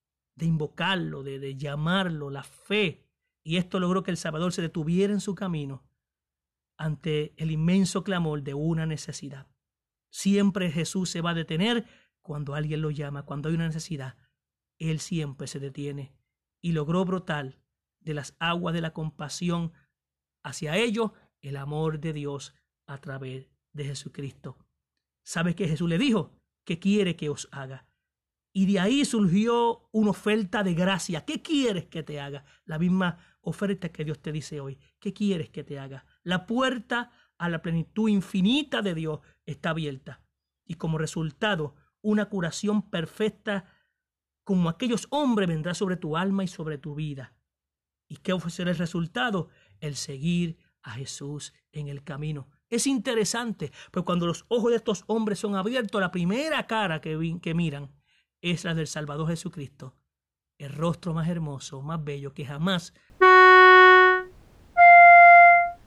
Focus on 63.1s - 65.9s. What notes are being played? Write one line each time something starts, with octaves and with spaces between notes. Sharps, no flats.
F#4
F5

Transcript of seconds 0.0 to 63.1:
de invocarlo, de, llamarlo, la fe. Y esto logró que el Salvador se detuviera en su camino ante el inmenso clamor de una necesidad. Siempre Jesús se va a detener cuando alguien lo llama, cuando hay una necesidad. Él siempre se detiene y logró brotar de las aguas de la compasión hacia ellos el amor de Dios a través de Jesucristo. ¿Sabe qué Jesús le dijo? ¿Qué quiere que os haga? Y de ahí surgió una oferta de gracia. ¿Qué quieres que te haga? La misma oferta que Dios te dice hoy. ¿Qué quieres que te haga? La puerta a la plenitud infinita de Dios está abierta. Y como resultado, una curación perfecta como aquellos hombres vendrá sobre tu alma y sobre tu vida. ¿Y qué será el resultado? El seguir a Jesús en el camino. Es interesante, pues cuando los ojos de estos hombres son abiertos, la primera cara que, que miran es la del Salvador Jesucristo, el rostro más hermoso, más bello, que jamás